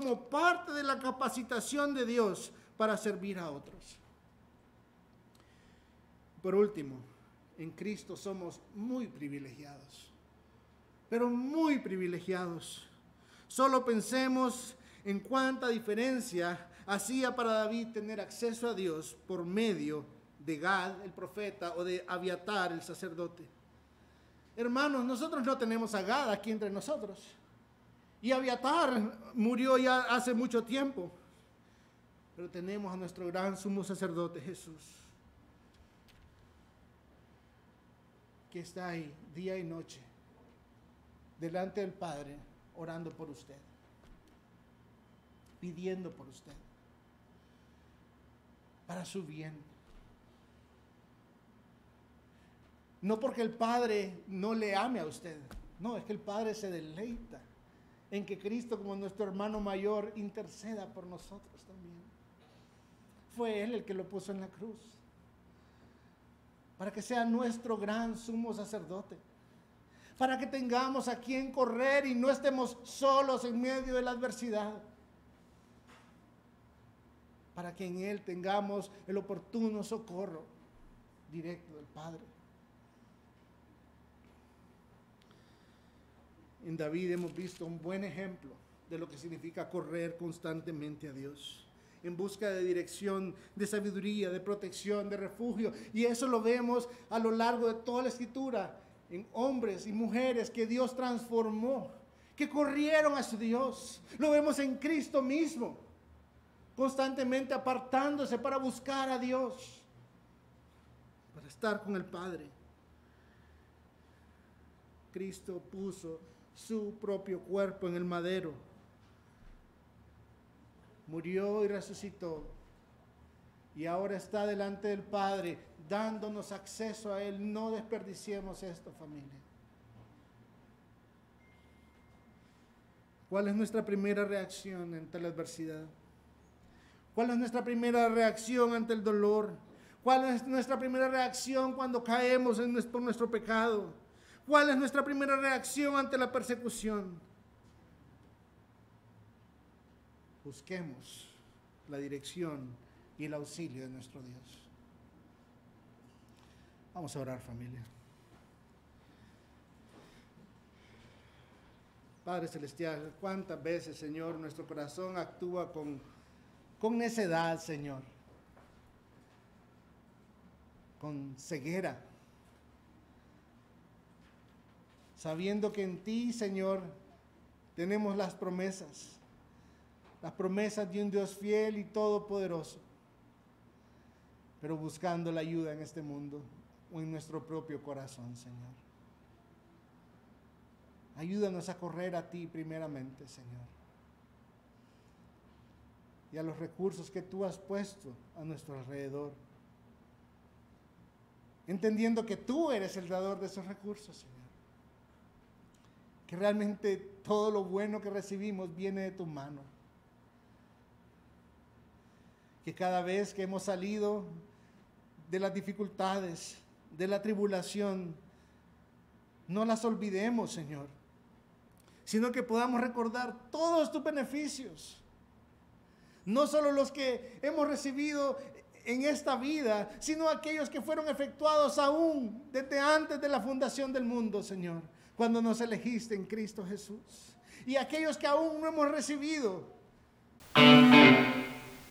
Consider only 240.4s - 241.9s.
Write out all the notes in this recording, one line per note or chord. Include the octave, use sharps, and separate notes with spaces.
D3 B3
D3
C3